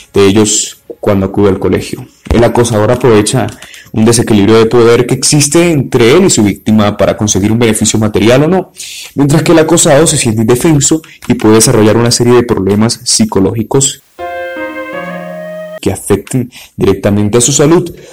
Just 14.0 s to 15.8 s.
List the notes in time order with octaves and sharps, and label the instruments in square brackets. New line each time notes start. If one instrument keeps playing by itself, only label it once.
[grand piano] F4 [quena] C5
[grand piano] D#4
[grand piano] F3 [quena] C#5
[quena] C#5
D#5